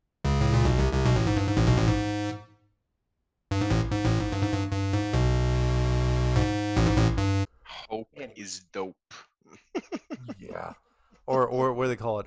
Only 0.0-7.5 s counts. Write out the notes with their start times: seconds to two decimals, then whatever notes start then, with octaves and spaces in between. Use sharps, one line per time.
0.24 C#2 C#3
0.41 A2
0.53 A#2
0.65 B1 B2
0.78 C2 C3
0.93 C2 C3
1.05 B1 B2
1.16 A1 A2
1.27 G#2
1.36 G2
1.47 G#2
1.57 A1 A2
1.67 B1 B2
1.77 A1 A2
1.87 G#2
3.51 G2
3.61 G#2
3.70 A1 A2
3.91 G#2
4.05 A1 A2
4.19 G#2
4.32 G2
4.42 G#2
4.53 G2
4.72 G2
4.93 G#2
5.13 B1 B2
6.36 G#2
6.76 A1 A2
6.87 G#2
6.97 A1 A2
7.18 G2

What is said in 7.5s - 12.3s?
Hope is dope. yeah, or or what do they call it?